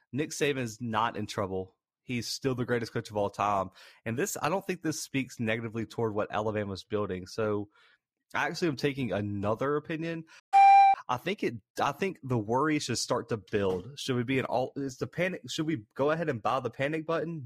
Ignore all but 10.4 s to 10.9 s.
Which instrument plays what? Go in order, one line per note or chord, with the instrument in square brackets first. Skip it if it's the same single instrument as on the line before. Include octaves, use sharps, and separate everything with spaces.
[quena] G5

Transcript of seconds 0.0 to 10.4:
Nick Saban's not in trouble. He's still the greatest coach of all time, and this I don't think this speaks negatively toward what Alabama's building. So I actually am taking another opinion.